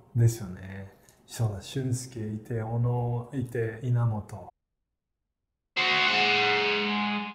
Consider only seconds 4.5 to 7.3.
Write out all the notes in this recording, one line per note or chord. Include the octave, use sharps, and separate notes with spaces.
F#4 C5
G#3 F#5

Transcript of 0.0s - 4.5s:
ですよね。そうだ、俊介いて、小野いて、稲本。